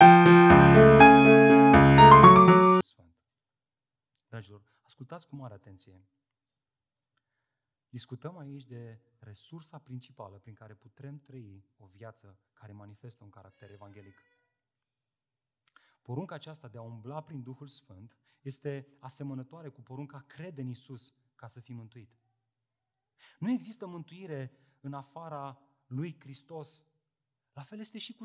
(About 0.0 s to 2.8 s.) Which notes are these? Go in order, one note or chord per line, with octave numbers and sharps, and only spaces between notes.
F3 G5
F3
C#2
A3
C#3 G#5
A3
C#3
C#2
A3 A#5
C6
F#3 C#6
D6
F#3